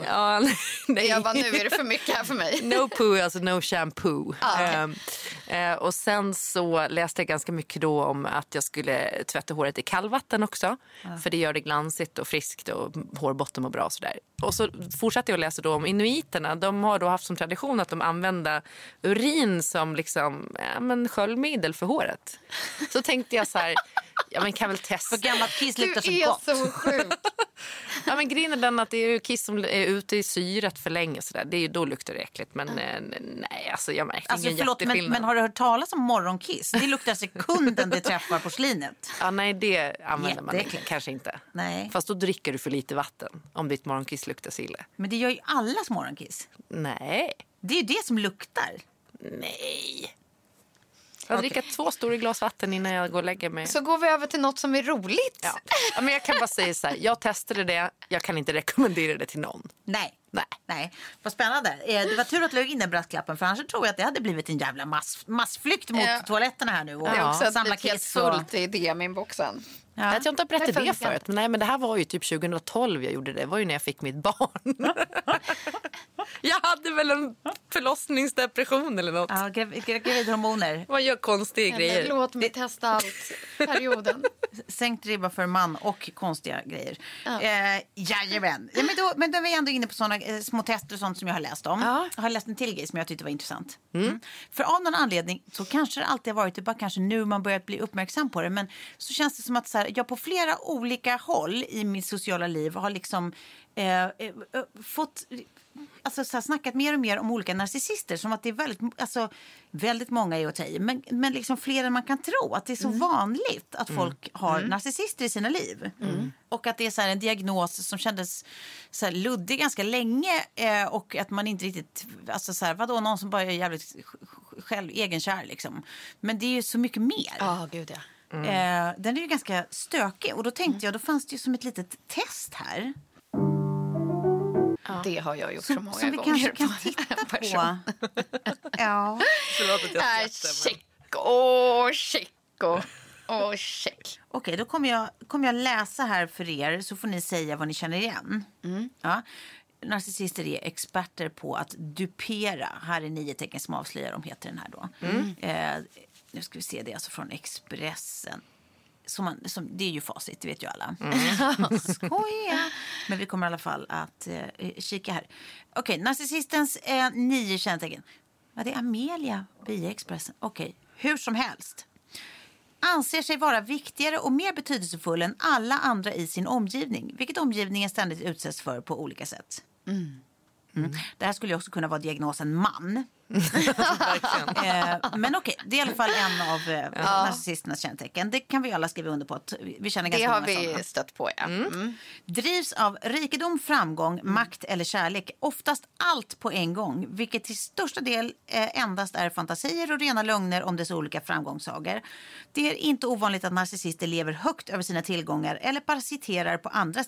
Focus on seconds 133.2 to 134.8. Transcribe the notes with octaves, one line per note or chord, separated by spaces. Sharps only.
G2 D3 G3 D#4
E4
F4
F#4
G4
A2 E3 A3 F#4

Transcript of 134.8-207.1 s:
Det har jag gjort så Som, många som vi gånger. kanske kan titta på. ja. Förlåt att jag Äh, skrattar, check och och check. Okej, då kommer jag, kommer jag läsa här för er så får ni säga vad ni känner igen. Ja. Narcissister är experter på att dupera. Här är nio tecken som avslöjar dem, heter den här då. Eh, nu ska vi se, det är alltså från Expressen. Som man, som, det är ju facit, det vet ju alla. Skoja! Men vi kommer i alla fall att eh, kika här. Okej, narcissistens eh, nio kännetecken. Ja, det är Amelia via Expressen. Okej, hur som helst anser sig vara viktigare och mer betydelsefull än alla andra i sin omgivning, vilket omgivningen ständigt utsätts för på olika sätt. Mm. Det här skulle ju också kunna vara diagnosen man. eh, men okej, det är i alla fall en av eh, narcissisternas kännetecken. Det kan vi alla skriva under på att vi känner Det ganska har många vi sådana. stött på, ja. Mm. Drivs av rikedom, framgång, makt eller kärlek. Oftast allt på en gång. Vilket till största del eh, endast är fantasier och rena lögner om dess olika framgångssagor. Det är inte ovanligt att narcissister lever högt över sina tillgångar eller parasiterar på andras